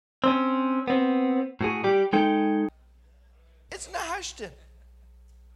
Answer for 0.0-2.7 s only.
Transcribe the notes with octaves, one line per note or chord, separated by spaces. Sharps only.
C4 C#4
B3 C4
A2 F#4 G#4
G3 G4
G#3 D#4 A4 G5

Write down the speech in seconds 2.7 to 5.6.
It's Nehushtan.